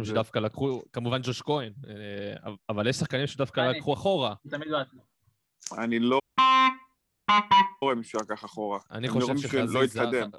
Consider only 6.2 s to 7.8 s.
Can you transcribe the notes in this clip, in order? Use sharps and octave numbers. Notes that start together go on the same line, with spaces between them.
C4
G#3
G3